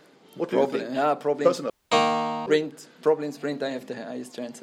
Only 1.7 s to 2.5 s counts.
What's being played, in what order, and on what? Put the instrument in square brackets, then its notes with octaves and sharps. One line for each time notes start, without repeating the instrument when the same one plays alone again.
[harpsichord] D#3 A#3 D#4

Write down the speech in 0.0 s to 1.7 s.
What do probably, you think? yeah, probably in Personally?